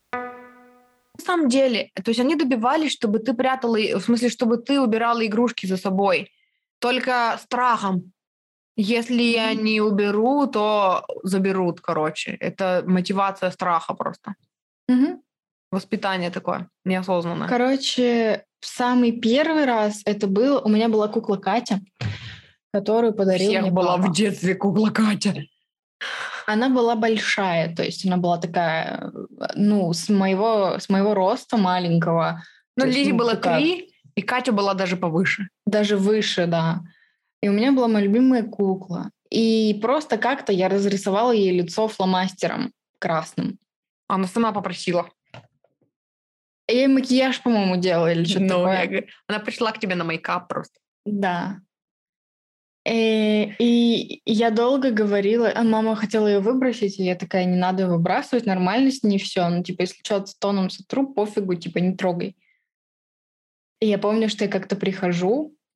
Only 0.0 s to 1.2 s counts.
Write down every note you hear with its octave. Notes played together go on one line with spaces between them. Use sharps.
B3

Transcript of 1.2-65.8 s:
самом деле, то есть они добивались, чтобы ты прятала, в смысле, чтобы ты убирала игрушки за собой, только страхом. Если я не уберу, то заберут, короче. Это мотивация страха просто. Мгм. Воспитание такое, неосознанное. Короче, в самый первый раз это было... У меня была кукла Катя, которую подарил Всех мне была папа. в детстве кукла Катя. Она была большая, то есть она была такая, ну, с моего, с моего роста маленького. Ну, есть, Лизе ну, было три, и Катя была даже повыше. Даже выше, да. И у меня была моя любимая кукла. И просто как-то я разрисовала ей лицо фломастером красным. Она сама попросила. И ей макияж, по-моему, делала или что-то Ну, такое. я она пришла к тебе на мейкап просто. Да. Э, И я долго говорила, а мама хотела ее выбросить, и я такая, не надо ее выбрасывать, нормально с ней все. Ну, типа, если что, с тоном сотру, пофигу, типа, не трогай. И я помню, что я как-то прихожу,